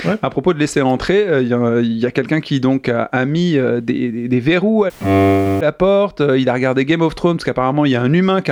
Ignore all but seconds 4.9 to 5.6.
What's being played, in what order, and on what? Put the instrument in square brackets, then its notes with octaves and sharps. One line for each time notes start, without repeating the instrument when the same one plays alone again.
[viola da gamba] G2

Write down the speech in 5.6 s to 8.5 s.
la porte. Euh, il a regardé Game of Thrones parce qu'apparemment il y a un humain qui